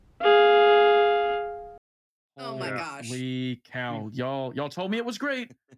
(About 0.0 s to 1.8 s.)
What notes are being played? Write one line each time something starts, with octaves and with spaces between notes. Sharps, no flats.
G#4 F5